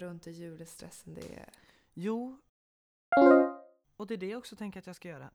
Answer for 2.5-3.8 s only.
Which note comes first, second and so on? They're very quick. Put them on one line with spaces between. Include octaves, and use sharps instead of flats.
F5 C#4 F4 C5 D#5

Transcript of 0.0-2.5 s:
runt i julestressen, det är... Jo,